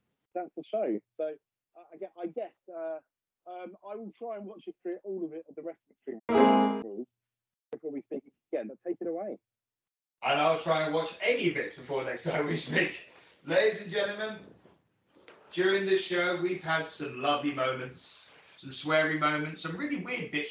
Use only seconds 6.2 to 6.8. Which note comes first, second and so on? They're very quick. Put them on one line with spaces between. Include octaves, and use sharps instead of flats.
A#3 E4 G#4 C4 G#3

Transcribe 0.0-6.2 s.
That's the show. So uh, I guess, I guess uh, um, I will try and watch it through all of it, the rest of Extreme